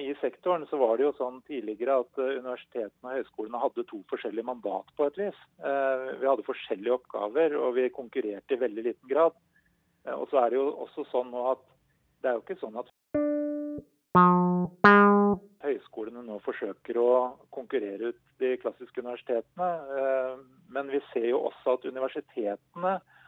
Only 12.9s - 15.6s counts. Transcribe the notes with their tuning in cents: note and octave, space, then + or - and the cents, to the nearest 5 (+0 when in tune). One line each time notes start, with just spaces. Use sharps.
D4 +10
F3 +40
G#3 -35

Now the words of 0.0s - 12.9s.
i sektoren, så var det jo sånn tidligere at universitetene og høyskolene hadde to forskjellige mandat på et vis. Vi hadde forskjellige oppgaver, og vi konkurrerte i veldig liten grad. Og så er det jo også sånn nå at det er jo ikke sånn at